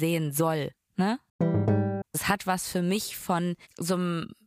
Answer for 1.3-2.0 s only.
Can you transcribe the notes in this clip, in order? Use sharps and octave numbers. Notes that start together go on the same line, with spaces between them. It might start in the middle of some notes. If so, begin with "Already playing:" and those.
E3 G3
G#2
G#2 G3